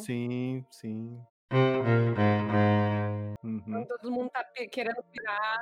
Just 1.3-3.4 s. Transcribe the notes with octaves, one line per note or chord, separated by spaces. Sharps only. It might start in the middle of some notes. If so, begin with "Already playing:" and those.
C3
A#2
G#2
G#2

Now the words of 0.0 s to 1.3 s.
Sim, sim.